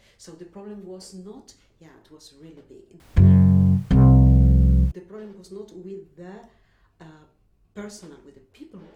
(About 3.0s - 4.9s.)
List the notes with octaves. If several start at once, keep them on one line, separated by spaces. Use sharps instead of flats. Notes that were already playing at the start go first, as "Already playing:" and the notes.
F#2 C#3
C2 F3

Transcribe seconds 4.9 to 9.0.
The problem was not with the uh, personnel, with the people